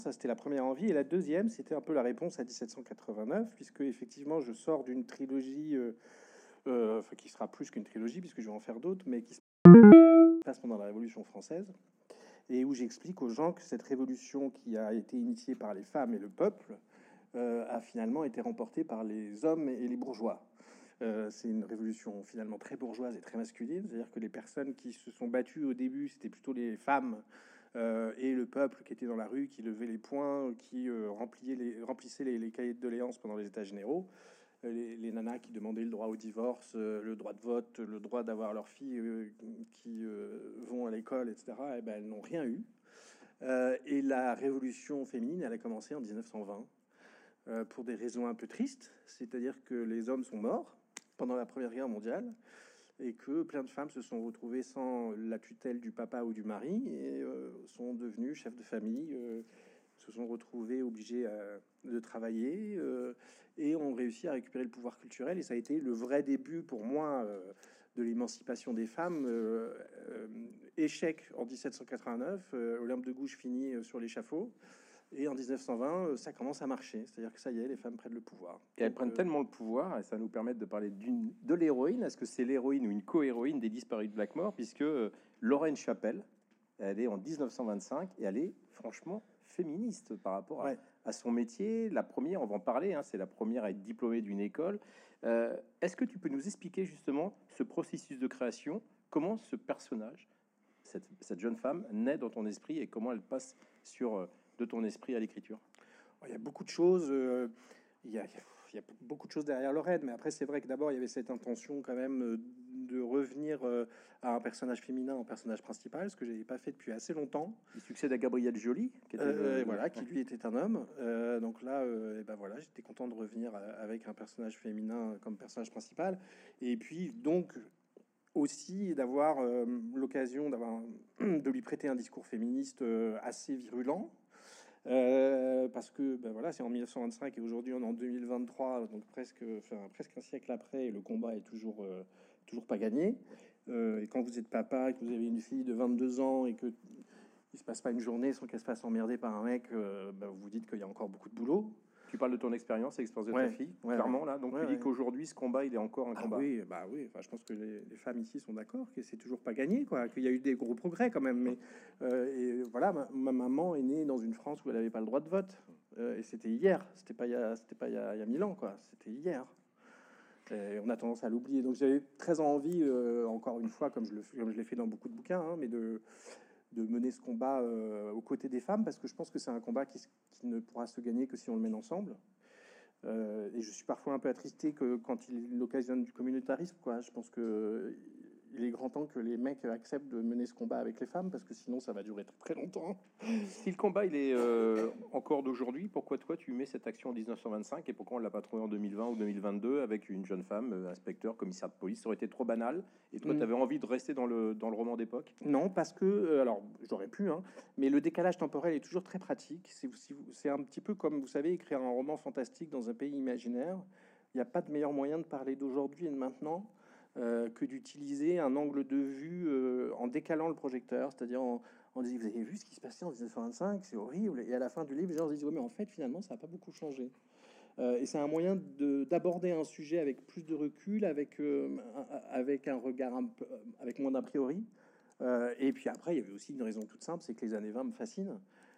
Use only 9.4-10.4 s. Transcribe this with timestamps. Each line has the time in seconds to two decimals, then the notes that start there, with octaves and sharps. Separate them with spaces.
9.65 F3
9.74 A#3
9.83 G#3
9.92 E4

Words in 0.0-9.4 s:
Ça, c'était la première envie. Et la deuxième, c'était un peu la réponse à 1789, puisque effectivement, je sors d'une trilogie, enfin, qui sera plus qu'une trilogie, puisque je vais en faire d'autres, mais qui se